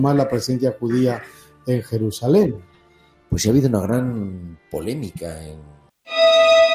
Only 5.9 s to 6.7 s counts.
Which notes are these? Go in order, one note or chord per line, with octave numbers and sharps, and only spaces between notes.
E5 D#6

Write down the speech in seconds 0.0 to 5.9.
más la presencia judía en Jerusalén. Pues ha habido una gran polémica